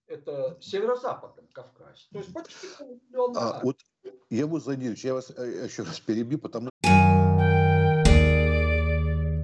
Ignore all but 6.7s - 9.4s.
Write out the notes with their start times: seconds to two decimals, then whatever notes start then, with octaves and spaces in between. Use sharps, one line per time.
6.84 F#2 D#3 G#5
7.38 G5
8.05 D#2 G#4 D5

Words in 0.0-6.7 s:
это северо-западном Кавказе. То есть почти полмиллиона. А, вот я вас, Владимирович, я вас э, еще раз перебью, потому